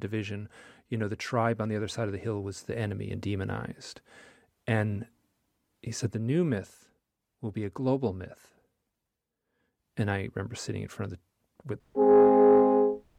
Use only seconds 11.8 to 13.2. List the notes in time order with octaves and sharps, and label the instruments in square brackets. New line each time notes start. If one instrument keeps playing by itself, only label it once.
[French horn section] G#3 C4 G#4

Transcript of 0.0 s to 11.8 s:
division. You know, the tribe on the other side of the hill was the enemy and demonized. And he said the new myth will be a global myth. And I remember sitting in front of the, but